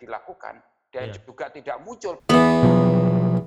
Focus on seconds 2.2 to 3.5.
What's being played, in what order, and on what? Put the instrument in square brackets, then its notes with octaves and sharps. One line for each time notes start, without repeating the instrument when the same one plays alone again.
[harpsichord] E2 E3 [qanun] B3
[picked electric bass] B2 F3 F#3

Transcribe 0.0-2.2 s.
dilakukan dan yeah. juga tidak muncul